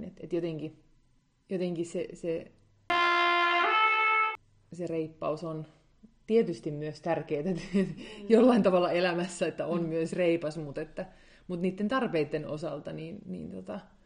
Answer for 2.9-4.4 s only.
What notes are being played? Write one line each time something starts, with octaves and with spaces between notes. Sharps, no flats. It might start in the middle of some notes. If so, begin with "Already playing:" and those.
Already playing: F4
A4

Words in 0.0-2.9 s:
Et, et jotenkin, jotenkin se, se,